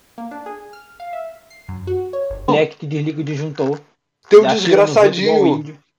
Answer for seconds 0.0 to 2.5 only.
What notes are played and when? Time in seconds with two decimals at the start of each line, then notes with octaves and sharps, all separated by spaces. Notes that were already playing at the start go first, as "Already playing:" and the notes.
0.18 A#3
0.31 D4
0.46 G#4
0.73 F6
1.00 F5
1.13 E5
1.50 C7
1.68 F#2
1.87 F#4
2.13 C#5
2.30 G1